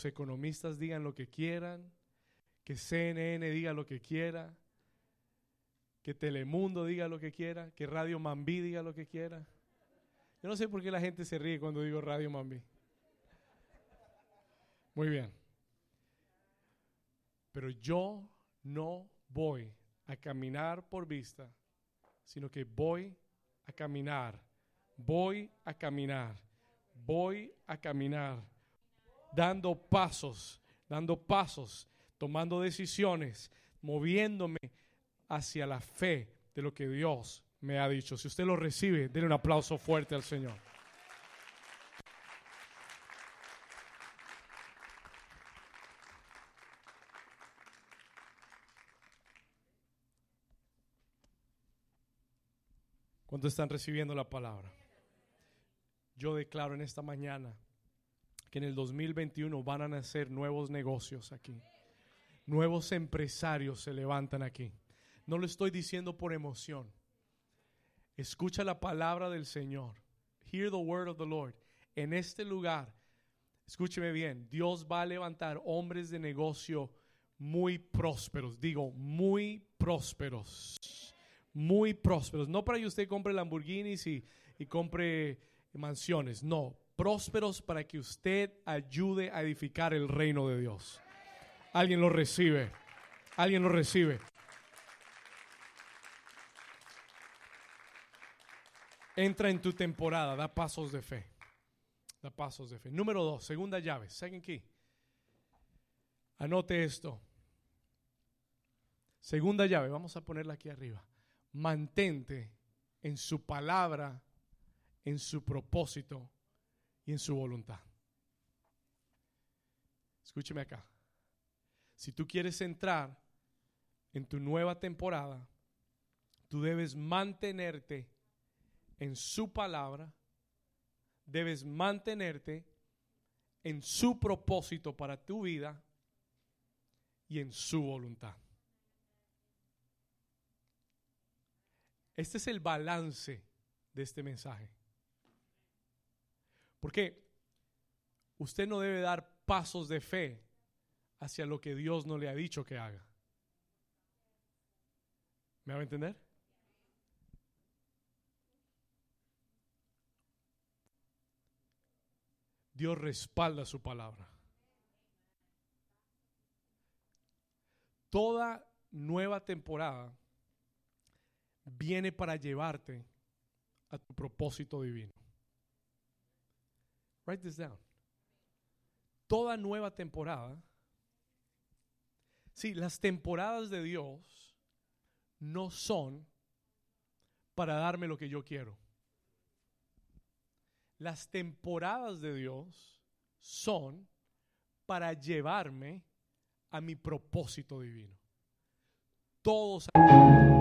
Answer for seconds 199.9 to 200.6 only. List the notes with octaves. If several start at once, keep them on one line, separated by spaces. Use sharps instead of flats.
E3 G#5
C#3
D2